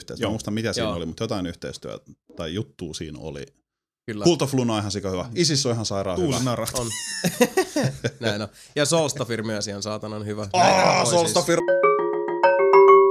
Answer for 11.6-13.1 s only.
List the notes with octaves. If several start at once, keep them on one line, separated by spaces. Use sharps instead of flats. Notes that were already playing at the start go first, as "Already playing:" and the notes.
Already playing: F4
C#5
G#4
F4
F4
F4
C#5 A#5
G4
G4 B5
G4 C#6